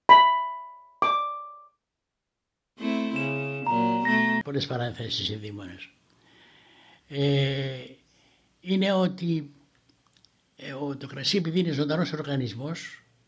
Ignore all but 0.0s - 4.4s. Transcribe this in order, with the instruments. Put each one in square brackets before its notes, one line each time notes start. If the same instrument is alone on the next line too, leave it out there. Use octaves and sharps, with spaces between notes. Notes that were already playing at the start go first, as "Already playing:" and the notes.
[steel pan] B5
D6
[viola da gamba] A3 C4 E4
[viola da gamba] C#3 [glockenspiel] E7
[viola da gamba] A#2 F#3 [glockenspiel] A#5
[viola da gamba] B2 A3 [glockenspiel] A#6